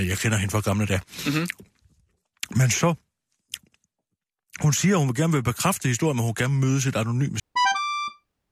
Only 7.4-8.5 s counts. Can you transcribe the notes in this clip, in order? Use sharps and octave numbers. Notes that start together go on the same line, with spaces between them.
B5
G5
D6